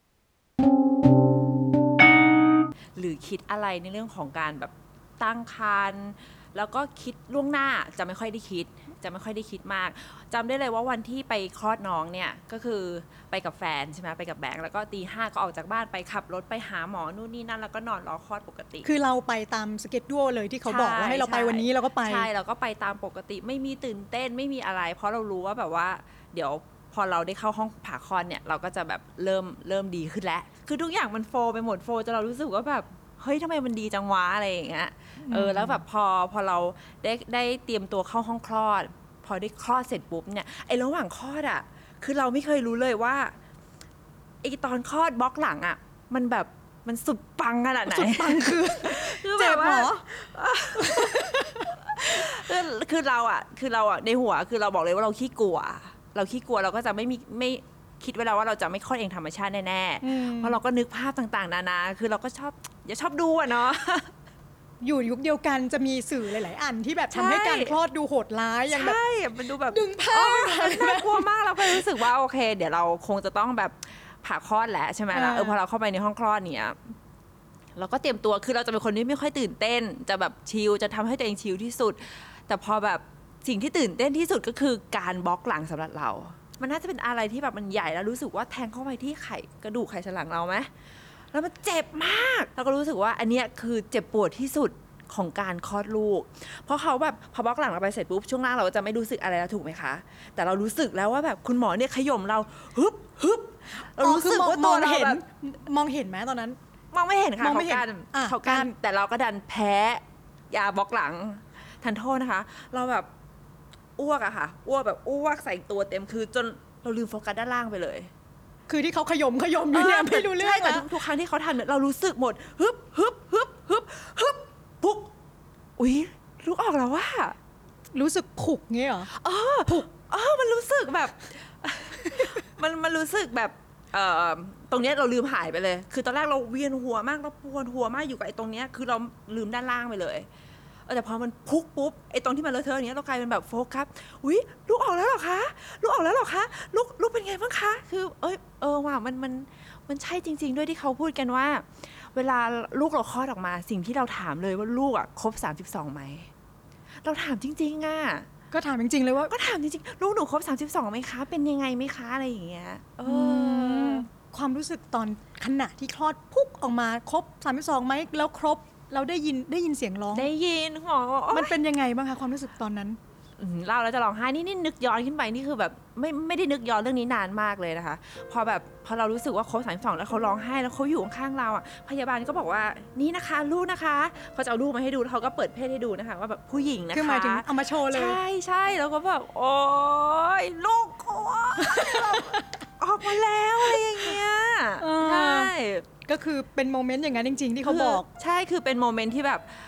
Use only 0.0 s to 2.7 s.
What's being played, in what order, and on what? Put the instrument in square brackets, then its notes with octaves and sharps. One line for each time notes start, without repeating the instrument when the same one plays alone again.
[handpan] C4 C#4
C3 C4 D4
D4
[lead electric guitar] D#4 F#5